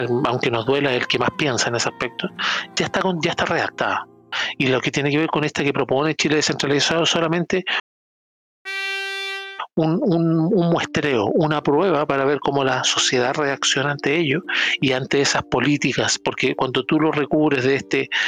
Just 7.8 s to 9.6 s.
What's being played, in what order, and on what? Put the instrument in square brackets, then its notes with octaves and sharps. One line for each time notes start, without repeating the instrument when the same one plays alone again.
[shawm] G4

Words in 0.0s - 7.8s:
aunque nos duela el que más piensa en ese aspecto, ya está, con, ya está redactada. Y lo que tiene que ver con esta que propone Chile descentralizado es solamente